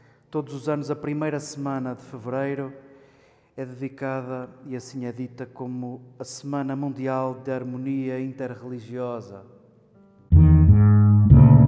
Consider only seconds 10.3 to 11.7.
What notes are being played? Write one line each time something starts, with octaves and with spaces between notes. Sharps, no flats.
E2 D#3
G#2
D2 A#2 C#3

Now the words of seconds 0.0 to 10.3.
todos os anos, a primeira semana de fevereiro é dedicada, e assim é dita, como a Semana Mundial de Harmonia Interreligiosa.